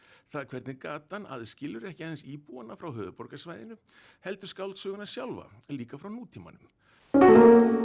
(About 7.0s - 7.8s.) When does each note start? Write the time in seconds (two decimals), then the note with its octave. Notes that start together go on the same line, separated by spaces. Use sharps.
7.14 C#4
7.21 F#4
7.28 A3
7.35 A#3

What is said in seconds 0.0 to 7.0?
Það hvernig gatan aðskilur ekki aðeins íbúana frá höfuborgarsvæðinu heldur skáldsöguna sjálfa, líka frá nútímanum.